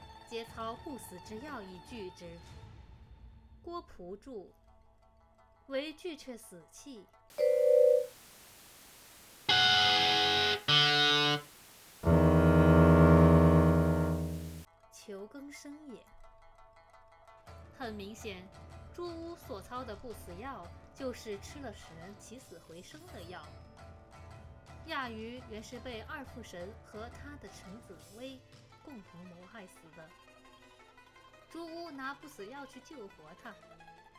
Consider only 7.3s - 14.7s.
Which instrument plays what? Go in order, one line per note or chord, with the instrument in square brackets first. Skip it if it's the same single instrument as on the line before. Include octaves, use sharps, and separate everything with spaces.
[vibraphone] B4 C5 D5
[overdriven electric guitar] G#4 F#5
D3
[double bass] E2 D#3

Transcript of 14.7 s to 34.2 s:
求更生也。很明显，朱屋所操的不死药，就是吃了使人起死回生的药。亚鱼原是被二父神和他的臣子威共同谋害死的，朱屋拿不死药去救活他。